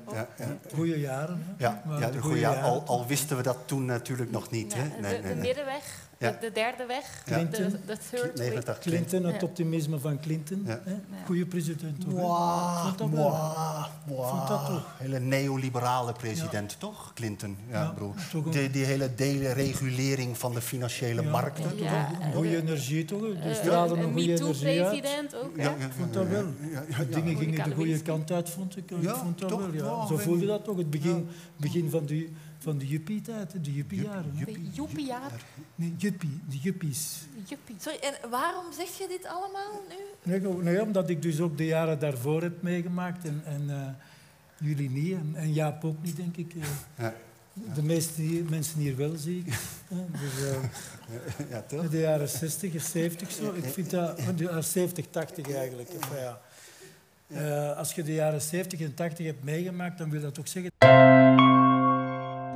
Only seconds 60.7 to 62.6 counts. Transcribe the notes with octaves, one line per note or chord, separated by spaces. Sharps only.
C3 C5 E5 F5
C#6